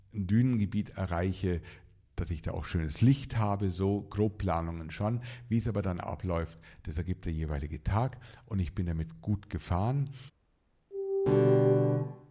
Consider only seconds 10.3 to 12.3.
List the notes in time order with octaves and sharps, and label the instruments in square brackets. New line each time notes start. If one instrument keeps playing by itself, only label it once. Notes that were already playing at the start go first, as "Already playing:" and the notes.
[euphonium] G4
[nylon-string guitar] B2 D3 G3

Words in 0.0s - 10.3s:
ein Dünengebiet erreiche, dass ich da auch schönes Licht habe, so Grobplanungen schon. Wie es aber dann abläuft, das ergibt der jeweilige Tag und ich bin damit gut gefahren.